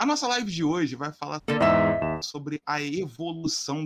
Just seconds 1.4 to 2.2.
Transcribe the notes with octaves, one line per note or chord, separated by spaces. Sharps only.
D3 A#3 A4
E2 G#2 D#5 E5 E6
D#2 E7